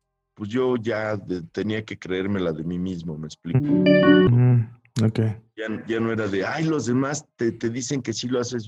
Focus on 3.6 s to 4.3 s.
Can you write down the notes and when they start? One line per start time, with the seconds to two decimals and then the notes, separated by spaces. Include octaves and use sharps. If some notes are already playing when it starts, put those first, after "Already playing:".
Already playing: D3
3.69 F#3 D4
3.85 D3 D5
4.02 F#3 D4 F#4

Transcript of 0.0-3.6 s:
pues yo ya de- tenía que creérmela de mí mismo, me explico.